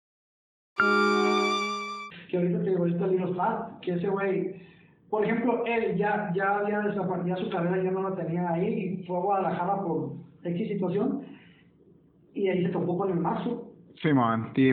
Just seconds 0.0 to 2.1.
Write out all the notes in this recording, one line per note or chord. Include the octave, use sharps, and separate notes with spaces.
G#3 D#4 F#4 D6 F6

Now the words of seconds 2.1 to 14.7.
que ahorita te digo, ahorita Linos Pat, que ese güey, por ejemplo, él ya, ya había desaparecido, su carrera ya no la tenía ahí y fue a Guadalajara por X situación y ahí se topó con el Maxo Simón, T.